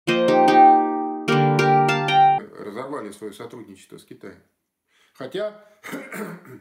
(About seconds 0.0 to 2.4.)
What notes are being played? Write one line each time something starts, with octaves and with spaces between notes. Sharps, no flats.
F3 A#3 C5 D#5
D#4 G4
D#4 G4
D3 G3 A#3 G4 A#4
G4 A#4
F5 A5
G5 A#5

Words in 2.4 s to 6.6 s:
разорвали свое сотрудничество с Китаем. Хотя